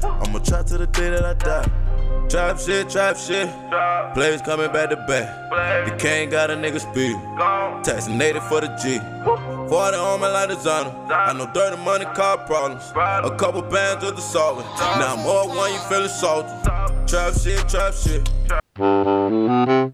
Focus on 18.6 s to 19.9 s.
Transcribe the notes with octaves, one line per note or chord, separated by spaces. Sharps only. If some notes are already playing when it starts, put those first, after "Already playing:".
G2
G2
A2
B2
C3